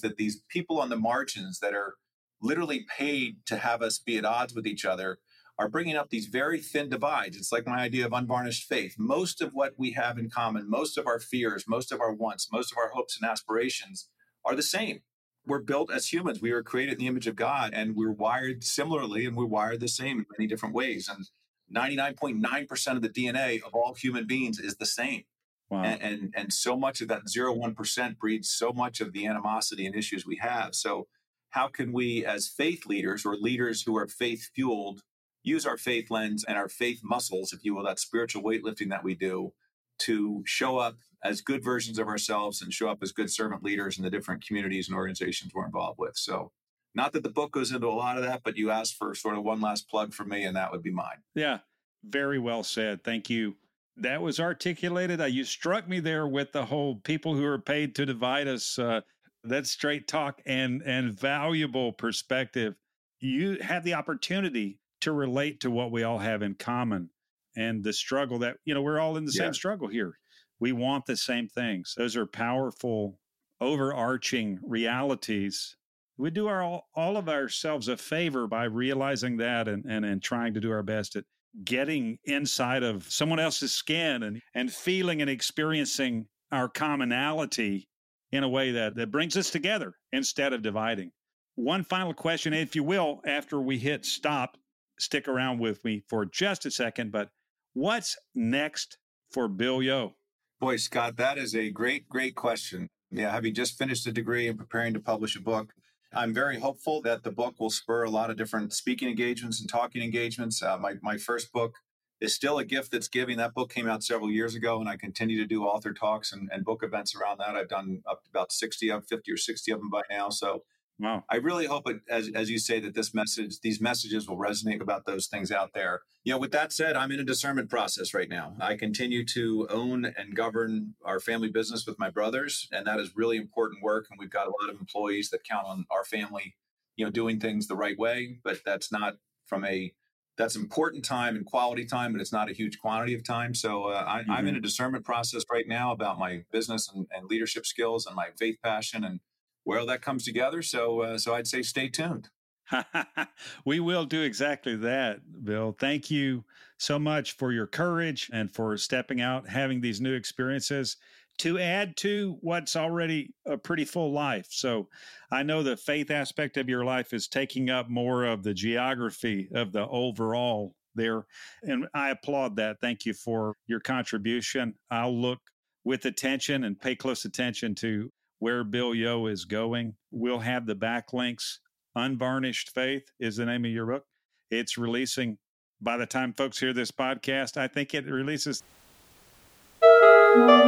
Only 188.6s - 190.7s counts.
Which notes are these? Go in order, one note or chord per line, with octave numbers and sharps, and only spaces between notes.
A#4 E5
G#4
B3
D5